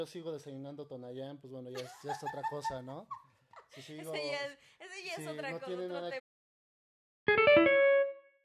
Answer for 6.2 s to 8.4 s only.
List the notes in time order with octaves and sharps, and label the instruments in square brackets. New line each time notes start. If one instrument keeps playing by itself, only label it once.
[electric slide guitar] G#4
A4
D5
E4
C#5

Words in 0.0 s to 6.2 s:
sigo desayunando Tonayán, pues bueno, ya ya es otra cosa, ¿no? Ese ya es, ese ya sí, es otra no cosa, tiene otro nada tema.